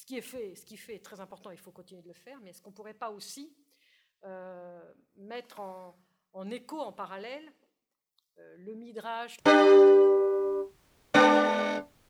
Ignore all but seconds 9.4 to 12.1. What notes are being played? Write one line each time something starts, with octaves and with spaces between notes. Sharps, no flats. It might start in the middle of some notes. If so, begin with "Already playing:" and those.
D4 G4 B4
G#3 B3 D4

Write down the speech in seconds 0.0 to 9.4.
qui est fait, ce qui fait est très important, il faut continuer de le faire, mais est-ce qu'on ne pourrait pas aussi mettre en, écho, en parallèle, le Midrash,